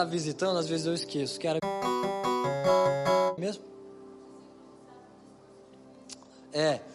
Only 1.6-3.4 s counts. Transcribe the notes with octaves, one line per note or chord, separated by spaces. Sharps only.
G3
B3 F#4
G3
B3 F#4
C#3
F#3 C#4 E4
C#3
F#3 C#4 E4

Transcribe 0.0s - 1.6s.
visitando, às vezes eu esqueço. Que era